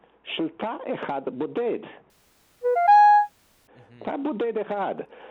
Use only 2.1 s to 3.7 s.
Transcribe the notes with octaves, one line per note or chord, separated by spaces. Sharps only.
B4
F5
G#5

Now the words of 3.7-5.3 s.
תא בודד אחד.